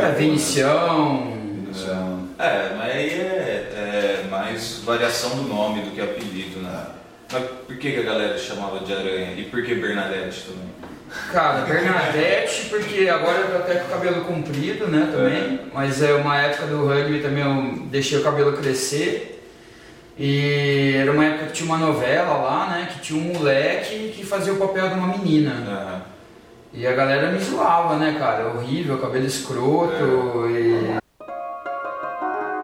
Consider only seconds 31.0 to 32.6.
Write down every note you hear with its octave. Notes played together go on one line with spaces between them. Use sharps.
D#5
C#5 F5
C#5 F5
C5 D#5
C5 D#5
D#4 F#4
G#4
D#4 F#4